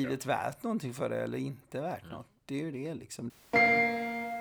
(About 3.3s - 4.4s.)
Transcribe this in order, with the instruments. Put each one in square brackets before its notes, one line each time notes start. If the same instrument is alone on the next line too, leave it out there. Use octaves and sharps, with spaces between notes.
[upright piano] A#3 C7